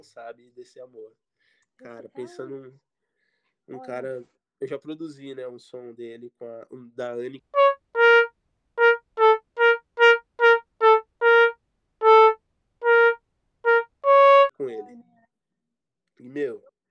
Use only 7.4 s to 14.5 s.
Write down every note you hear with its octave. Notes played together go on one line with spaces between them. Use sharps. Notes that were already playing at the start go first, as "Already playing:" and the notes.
C#5
A#4
A#4
A4
A#4
A#4
A#4
A4
A#4
A4
A#4
A#4
C#5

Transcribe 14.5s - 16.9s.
com ele. E, meu,